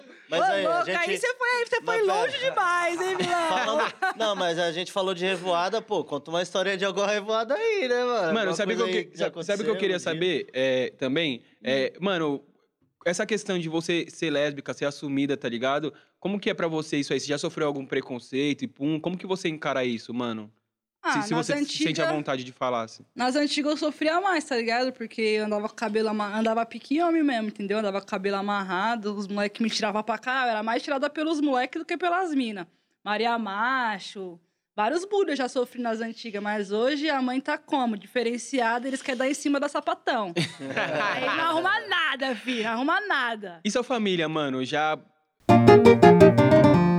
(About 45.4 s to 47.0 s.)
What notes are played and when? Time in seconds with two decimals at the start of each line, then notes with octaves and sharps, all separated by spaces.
45.49 A#2 D4 F4
45.67 A#3 F4 G#4
45.85 A#2 G4 A#4
46.02 F3 F4 G#4
46.20 A#2 D#4 G4
46.38 C3 D4
46.51 D2 D#4
46.64 D4
46.74 F3